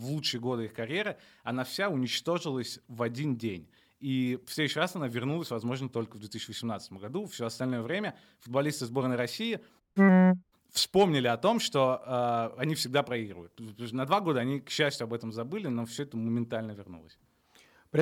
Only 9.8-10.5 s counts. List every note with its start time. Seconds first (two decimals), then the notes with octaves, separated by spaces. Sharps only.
9.97 G3
10.09 F#3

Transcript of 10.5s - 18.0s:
вспомнили о том, что э, они всегда проигрывают. На два года они, к счастью, об этом забыли, но все это моментально вернулось. При